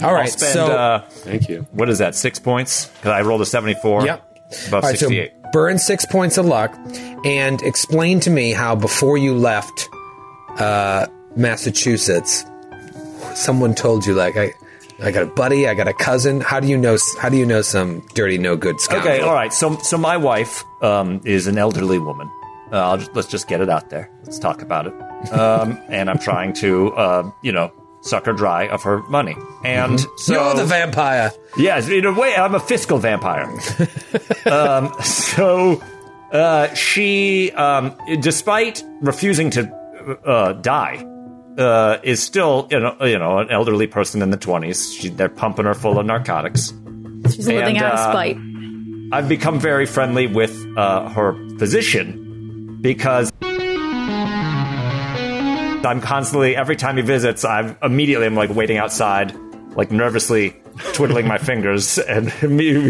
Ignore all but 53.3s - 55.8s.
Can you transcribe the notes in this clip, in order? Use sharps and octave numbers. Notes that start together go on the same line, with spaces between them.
F#4
F#4
D#4
B3
G#3
G#3
D#3
C#3
C#3
B2
C#3
B3
C#4
D#4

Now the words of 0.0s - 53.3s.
All right, I'll spend, so- uh, Thank you. what is that? Six points because I rolled a seventy-four. Yep. above All right, so sixty-eight. Burn six points of luck, and explain to me how before you left uh, Massachusetts, someone told you like I, I got a buddy, I got a cousin. How do you know? How do you know some dirty, no good scoundrel? Okay, all right. So, so my wife um, is an elderly woman. Uh, just, let's just get it out there. Let's talk about it. Um, and I'm trying to, uh, you know, suck her dry of her money. And so, You're the vampire. yes, in a way, I'm a fiscal vampire. um, so, uh, she, um, despite refusing to uh, die, uh, is still, you know, you know, an elderly person in the 20s. They're pumping her full of narcotics. She's living And, out of uh, spite. I've become very friendly with uh, her physician because